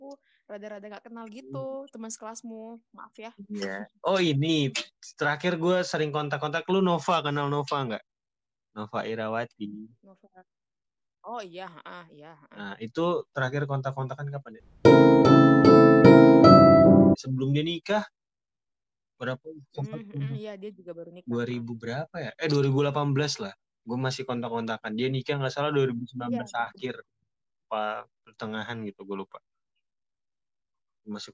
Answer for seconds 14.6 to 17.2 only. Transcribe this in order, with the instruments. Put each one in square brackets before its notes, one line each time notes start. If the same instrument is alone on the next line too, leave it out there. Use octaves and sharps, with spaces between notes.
[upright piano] C#3 E3 A3 C4 E4 [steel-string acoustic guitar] A#4
[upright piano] C#3 E3 A3 C4 E4 [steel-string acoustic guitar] A4
[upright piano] C#3 E3 A3 C4 E4 [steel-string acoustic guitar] A4
[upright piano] C#3 E3 A3 C4 E4 [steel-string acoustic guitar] A#4
[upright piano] G#1 F#2 C#3 E3 G3 [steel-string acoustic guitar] E5
[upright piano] G#1 F#2 C#3 E3 G3